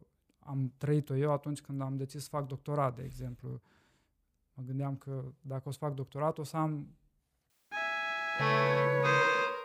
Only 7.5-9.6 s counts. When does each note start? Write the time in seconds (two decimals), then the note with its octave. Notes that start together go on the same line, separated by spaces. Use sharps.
7.73 E5 G#5
8.39 C#3 A3 B4 C#5
9.03 A#4 C5 D#6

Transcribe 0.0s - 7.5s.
am trăit-o eu atunci când am decis să fac doctorat, de exemplu. Mă gândeam că dacă o să fac doctorat o să am